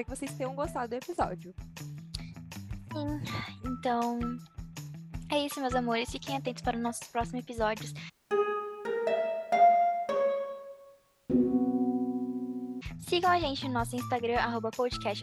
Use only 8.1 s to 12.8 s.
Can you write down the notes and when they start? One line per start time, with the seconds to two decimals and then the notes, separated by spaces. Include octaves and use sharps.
8.31 G#4
8.85 A#4
9.07 E5
9.52 F5
10.09 C#5
11.30 B3 C4 F#4